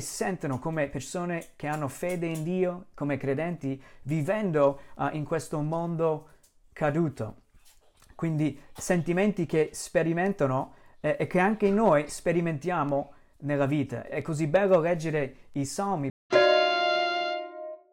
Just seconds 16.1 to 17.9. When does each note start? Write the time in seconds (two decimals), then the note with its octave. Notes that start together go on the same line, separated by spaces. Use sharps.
16.33 D#4 F4 F#4 D5 F5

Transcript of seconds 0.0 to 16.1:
sentono come persone che hanno fede in Dio, come credenti, vivendo uh, in questo mondo caduto. Quindi sentimenti che sperimentano eh, e che anche noi sperimentiamo nella vita. È così bello leggere i salmi